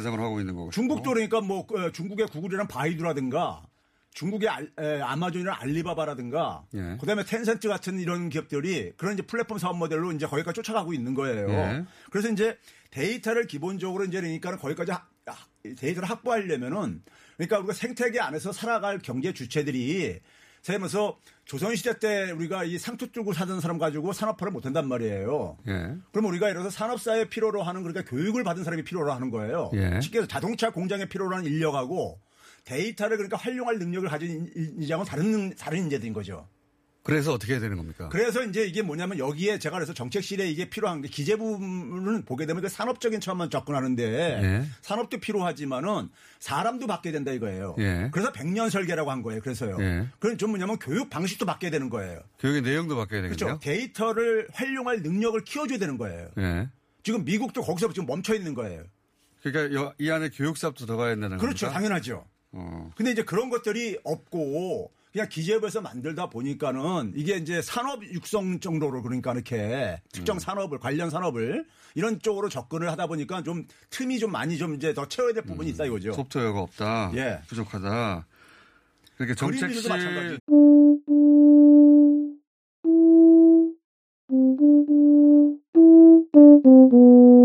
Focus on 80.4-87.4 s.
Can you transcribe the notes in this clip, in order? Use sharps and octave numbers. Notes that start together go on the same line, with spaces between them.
D4
D4
E4
C4
D4
D4
E4
D4
C4
B3